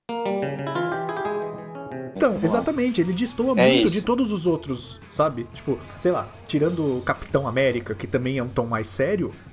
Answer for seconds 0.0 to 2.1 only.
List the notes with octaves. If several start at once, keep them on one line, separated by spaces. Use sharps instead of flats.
A#3
G3
C#3
C#3
E4
E3 F4
E3 G4
E4 G#4
G4
G#3 G#4
E3
E3
C#4
C3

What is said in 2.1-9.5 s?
Então, lá. exatamente, ele destoa É muito isso. de todos os outros, sabe? Tipo, sei lá, tirando o Capitão América, que também é um tom mais sério,